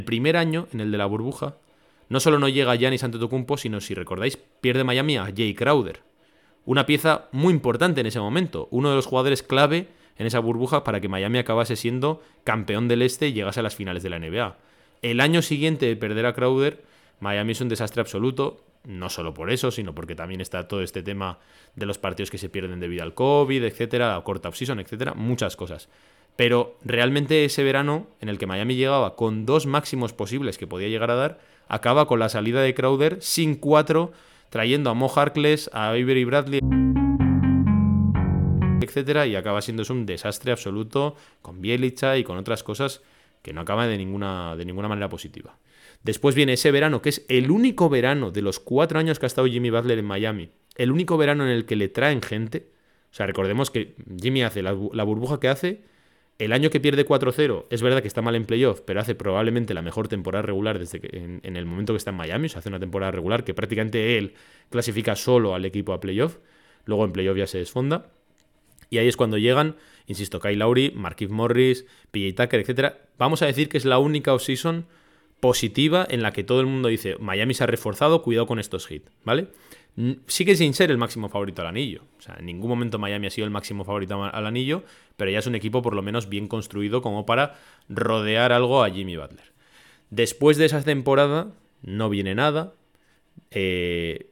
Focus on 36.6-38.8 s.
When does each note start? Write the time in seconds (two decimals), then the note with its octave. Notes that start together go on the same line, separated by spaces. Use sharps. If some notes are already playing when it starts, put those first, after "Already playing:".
Already playing: C2 C3
36.72 C4
36.96 C#4
37.19 F#1 F#2 C#3 C4
37.43 C4
37.66 G#3
38.14 F#1 E2 C#3
38.62 F#3